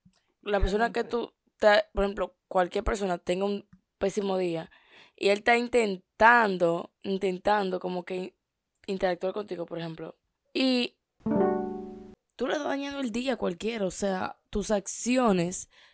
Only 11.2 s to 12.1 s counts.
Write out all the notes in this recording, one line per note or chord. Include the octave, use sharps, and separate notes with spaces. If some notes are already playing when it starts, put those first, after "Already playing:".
G3 A3 D4 F#4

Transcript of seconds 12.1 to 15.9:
tú le estás dañando el día a cualquiera, o sea, tus acciones